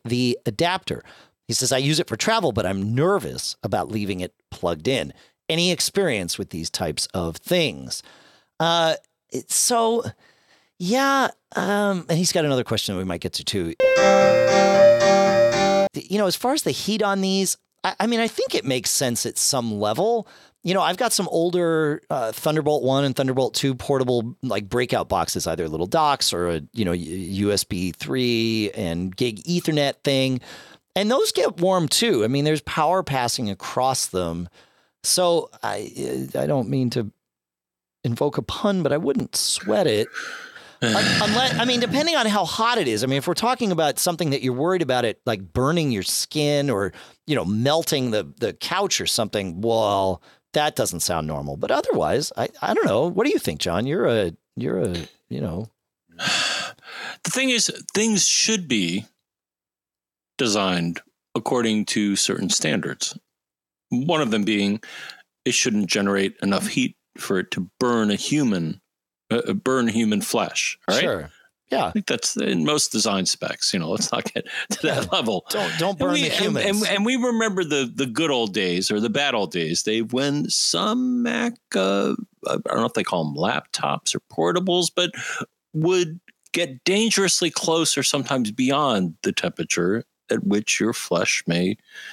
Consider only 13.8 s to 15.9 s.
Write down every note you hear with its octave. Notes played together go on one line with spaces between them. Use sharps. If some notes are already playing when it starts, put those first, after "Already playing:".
Already playing: C5
G3 A#3 E4
A#2
G3 A#3 F4
A#2 D5
G3 A#3 F4
A#2
G3 D4 F4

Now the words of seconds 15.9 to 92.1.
You know, as far as the heat on these, I, I mean, I think it makes sense at some level you know, I've got some older uh, Thunderbolt 1 and Thunderbolt 2 portable like breakout boxes, either little docks or a, you know, USB 3 and gig Ethernet thing. And those get warm too. I mean, there's power passing across them. So I I don't mean to invoke a pun, but I wouldn't sweat it. Unless, I mean, depending on how hot it is. I mean, if we're talking about something that you're worried about it like burning your skin or, you know, melting the, the couch or something, well, that doesn't sound normal. But otherwise, I, I don't know. What do you think, John? You're a you're a you know. The thing is, things should be designed according to certain standards. One of them being it shouldn't generate enough heat for it to burn a human, uh, burn human flesh. Right? Sure. Yeah, I think that's in most design specs. You know, let's not get to that level. Don't don't burn we, the humans. And, and, and, we remember the the good old days or the bad old days, Dave, when some Mac, uh, I don't know if they call them laptops or portables, but would get dangerously close or sometimes beyond the temperature at which your flesh may